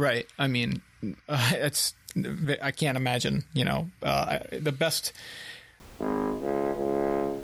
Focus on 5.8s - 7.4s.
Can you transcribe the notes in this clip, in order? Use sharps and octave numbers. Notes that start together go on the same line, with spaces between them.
G#1
C#2
C#2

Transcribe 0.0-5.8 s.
Right. I mean, uh, it's. I can't imagine. You know, uh, the best